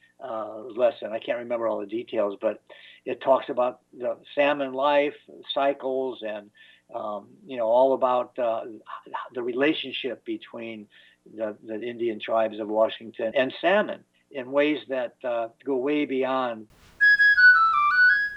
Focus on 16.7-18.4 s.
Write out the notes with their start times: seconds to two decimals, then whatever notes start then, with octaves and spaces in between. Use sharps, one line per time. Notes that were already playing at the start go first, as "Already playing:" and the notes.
17.01 G#6
17.19 G#6
17.37 F#6
17.54 E6
17.74 D6
17.91 F#6
18.09 G#6